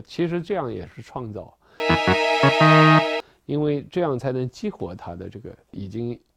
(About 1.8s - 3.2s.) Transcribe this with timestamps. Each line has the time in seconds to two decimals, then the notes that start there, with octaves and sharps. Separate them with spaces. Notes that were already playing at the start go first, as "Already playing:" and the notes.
Already playing: D#4 A#4 E5 G#5
1.89 E2
2.07 F#2
2.43 C#3
2.61 D#3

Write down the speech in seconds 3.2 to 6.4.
因为这样才能激活他的这个已经